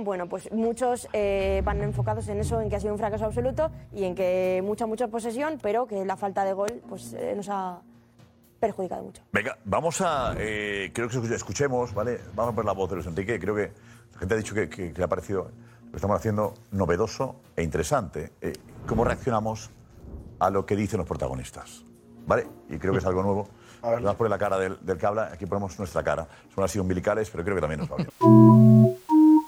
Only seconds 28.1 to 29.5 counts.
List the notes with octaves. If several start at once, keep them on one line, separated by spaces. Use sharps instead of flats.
B2 A3 E4
D#4